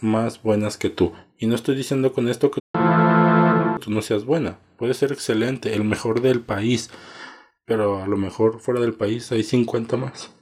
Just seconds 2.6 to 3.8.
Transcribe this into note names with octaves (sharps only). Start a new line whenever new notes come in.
E3 F3 A3